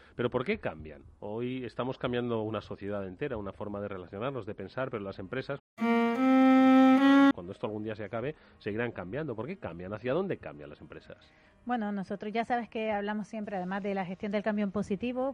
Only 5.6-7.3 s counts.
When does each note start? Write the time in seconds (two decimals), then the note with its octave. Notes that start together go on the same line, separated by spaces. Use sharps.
5.80 A#3
6.20 C4
7.00 C#4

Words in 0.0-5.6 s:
Pero ¿por qué cambian? Hoy estamos cambiando una sociedad entera, una forma de relacionarnos, de pensar, pero las empresas,